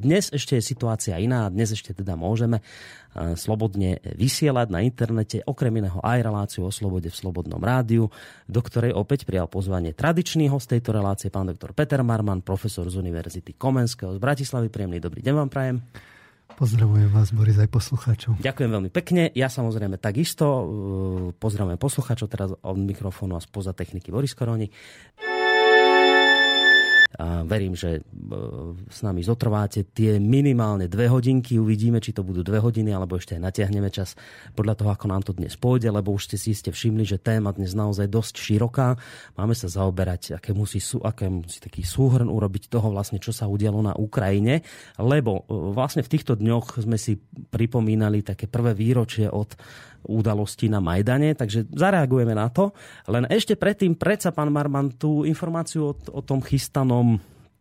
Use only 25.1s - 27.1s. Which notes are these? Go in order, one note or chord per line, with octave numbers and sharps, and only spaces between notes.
C#4 F#4 A4 A6